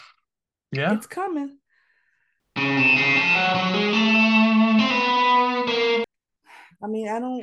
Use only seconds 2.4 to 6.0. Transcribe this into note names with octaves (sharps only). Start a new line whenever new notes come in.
C#3
C3
C#3
F3
F#3
F#3
G#3
A3
C4
B3
A#3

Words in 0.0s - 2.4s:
Yeah. It's coming.